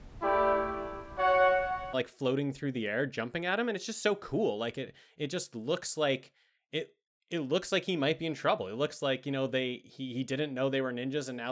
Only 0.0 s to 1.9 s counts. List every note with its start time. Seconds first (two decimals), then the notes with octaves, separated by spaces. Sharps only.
0.21 A3 E4 G4 D5
1.17 F#4 C#5 F#5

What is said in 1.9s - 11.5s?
like floating through the air jumping at him and it's just so cool like it it just looks like it it looks like he might be in trouble. It looks like, you know, they he he didn't know they were ninjas and now